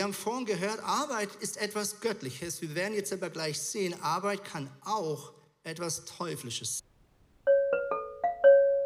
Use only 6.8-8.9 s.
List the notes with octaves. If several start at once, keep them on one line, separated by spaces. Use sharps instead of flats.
C#5
B4
A4
F5
C#5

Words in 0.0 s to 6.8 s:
haben vorhin gehört, Arbeit ist etwas Göttliches. Wir werden jetzt aber gleich sehen, Arbeit kann auch etwas Teuflisches